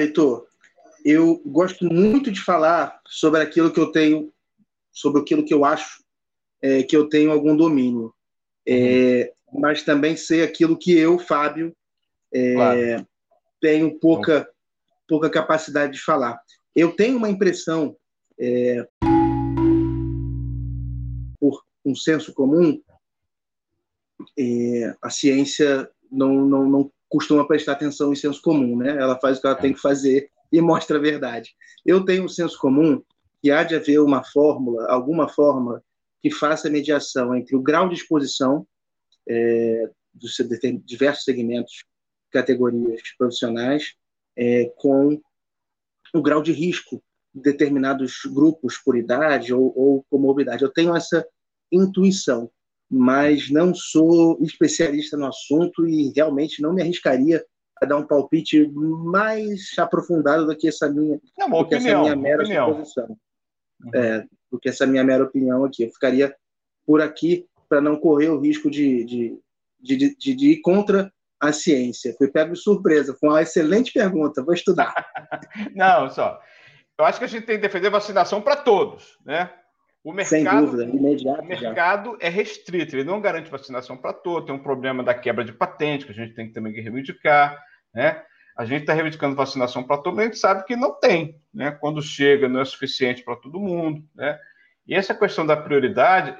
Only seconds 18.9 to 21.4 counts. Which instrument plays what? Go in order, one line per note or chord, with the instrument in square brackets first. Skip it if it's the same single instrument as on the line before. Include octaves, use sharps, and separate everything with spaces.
[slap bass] B1 C#4 [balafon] E4 G#5
[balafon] E4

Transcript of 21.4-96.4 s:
por um senso comum, é, a ciência não, não, não costuma prestar atenção em senso comum, né? Ela faz o que ela tem que fazer e mostra a verdade. Eu tenho um senso comum que há de haver uma fórmula, alguma forma que faça a mediação entre o grau de exposição é, dos diversos segmentos, categorias profissionais, é, com o grau de risco determinados grupos por idade ou, ou comorbidade. Eu tenho essa intuição, mas não sou especialista no assunto e realmente não me arriscaria a dar um palpite mais aprofundado do que essa minha, não, do que opinião, essa minha mera opinião. suposição é, do que essa minha mera opinião aqui. Eu ficaria por aqui para não correr o risco de, de, de, de, de ir contra a ciência. Fui pego de surpresa, foi uma excelente pergunta, vou estudar. não, só. Eu acho que a gente tem que defender vacinação para todos, né? O mercado, dúvida, imediato. O mercado já. é restrito, ele não garante vacinação para todos. Tem um problema da quebra de patente, que a gente tem que também reivindicar, né? A gente está reivindicando vacinação para todo mundo, a gente sabe que não tem, né? Quando chega, não é suficiente para todo mundo, né? E essa questão da prioridade,